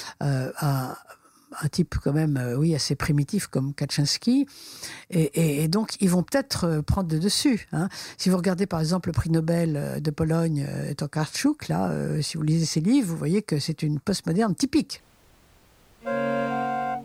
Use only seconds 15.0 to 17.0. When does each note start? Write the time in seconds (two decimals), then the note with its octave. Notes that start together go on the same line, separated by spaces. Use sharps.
16.06 C#3 A#3 C5 C#5 F5
16.50 F#5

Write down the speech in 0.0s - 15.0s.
à, à un type quand même, euh, oui, assez primitif comme Kaczynski. Et, donc, ils vont peut-être euh, prendre le dessus. Hein. Si vous regardez par exemple le prix Nobel euh, de Pologne, Tokarczuk, là, si vous lisez ses livres, vous voyez que c'est une postmoderne typique.